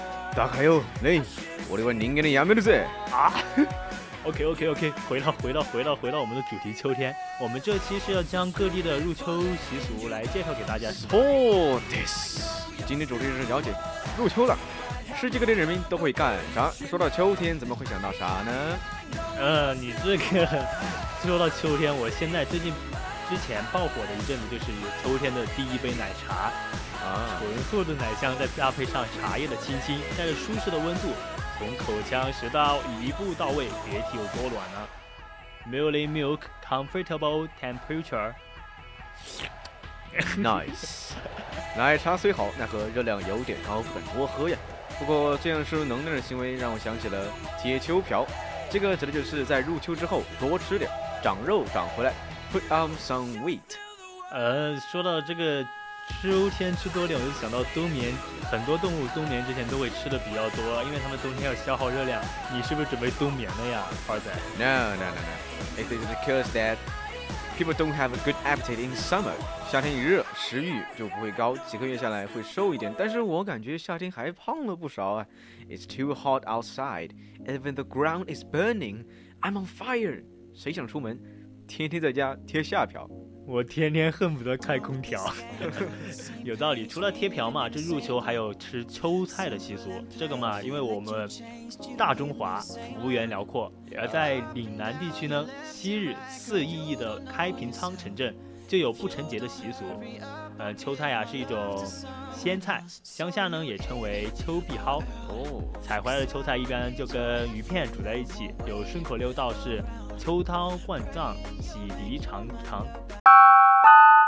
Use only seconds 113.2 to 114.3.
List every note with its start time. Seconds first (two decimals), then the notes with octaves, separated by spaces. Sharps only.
113.26 G5 C#6 E6 F#6 G6
113.84 A5 D#6 F#6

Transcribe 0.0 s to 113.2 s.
打开哟，来，我的问人間のやめるぜ。啊！OK OK OK，回到回到回到回到我们的主题秋天，我们这期是要将各地的入秋习俗来介绍给大家。是吗哦，this，今天主题是了解入秋了，世界各地人民都会干啥？说到秋天，怎么会想到啥呢？呃，你这个说到秋天，我现在最近之前爆火的一阵子就是有秋天的第一杯奶茶啊，醇厚的奶香再搭配上茶叶的清新，带着舒适的温度，从口腔食道一步到位，别提有多暖了。Milly milk, comfortable temperature。Nice，奶茶虽好，奈何热量有点高，不敢多喝呀。不过这样输入能量的行为让我想起了铁秋瓢，这个指的就是在入秋之后多吃点，长肉长回来，put on some weight。呃，说到这个秋天吃多点，我就想到冬眠，很多动物冬眠之前都会吃的比较多，因为它们冬天要消耗热量。你是不是准备冬眠了呀，二仔？No, no, no, no. It is because that people don't have a good appetite in summer. 夏天一热，食欲就不会高，几个月下来会瘦一点。但是我感觉夏天还胖了不少啊。It's too hot outside. Even the ground is burning. I'm on fire. 谁想出门？天天在家贴夏瓢。我天天恨不得开空调。有道理，除了贴瓢嘛，这入秋还有吃秋菜的习俗。这个嘛，因为我们大中华幅员辽阔，而在岭南地区呢，昔日四亿亿的开平仓城镇就有不成节的习俗。呃，秋菜呀、是一种鲜菜，乡下呢也称为秋碧蒿。哦，采回来的秋菜一般就跟鱼片煮在一起，有顺口溜道是秋涛灌藏，洗涤长长，